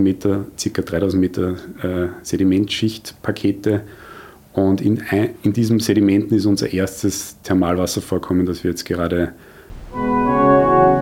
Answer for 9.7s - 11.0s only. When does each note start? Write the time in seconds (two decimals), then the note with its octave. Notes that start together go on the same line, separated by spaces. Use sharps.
9.92 B2 G#3 B3 F#4 B4
10.25 C#3 G#3 C#4 F#4 C#5
10.57 E2 C#3 F#3 C#4 F#4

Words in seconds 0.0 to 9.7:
Meter, circa 3000 Meter äh, Sedimentschichtpakete. Und in, in diesem Sedimenten ist unser erstes Thermalwasservorkommen, das wir jetzt gerade